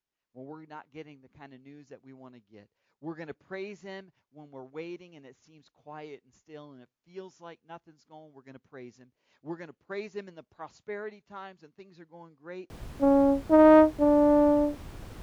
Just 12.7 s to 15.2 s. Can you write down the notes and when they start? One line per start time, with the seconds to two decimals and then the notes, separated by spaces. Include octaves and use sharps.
13.01 C#4
13.50 D#4
14.00 D4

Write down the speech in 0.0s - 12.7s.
when we're not getting the kind of news that we want to get. We're going to praise Him when we're waiting and it seems quiet and still and it feels like nothing's going. We're going to praise Him. We're going to praise Him in the prosperity times and things are going great.